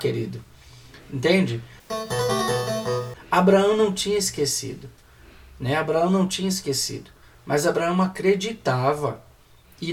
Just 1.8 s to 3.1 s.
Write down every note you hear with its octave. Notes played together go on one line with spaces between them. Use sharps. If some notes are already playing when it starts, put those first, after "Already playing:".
A3
B2 A4
B4
A3 G4
F#4
B2 A4
A3
B2